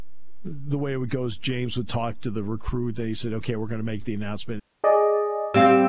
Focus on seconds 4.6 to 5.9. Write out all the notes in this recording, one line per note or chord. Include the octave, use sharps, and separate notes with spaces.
G#4 D5 D#5
G3 C4 F5 E6